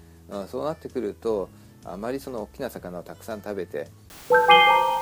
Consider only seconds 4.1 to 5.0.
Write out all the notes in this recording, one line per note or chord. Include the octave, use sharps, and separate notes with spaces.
B4 A5 E6 G6
G#5 D6 C7 D#7 F#7 G7
C5 A5 A#5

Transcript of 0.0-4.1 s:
うん、そうなってくるとあまりその大きな魚をたくさん食べて